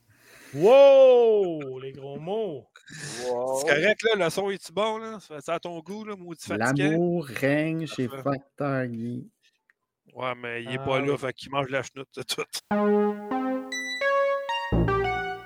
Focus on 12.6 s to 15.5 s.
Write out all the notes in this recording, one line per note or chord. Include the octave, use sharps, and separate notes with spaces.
G#3
C4
B6
C#5
A#5
A#1
G4
F#5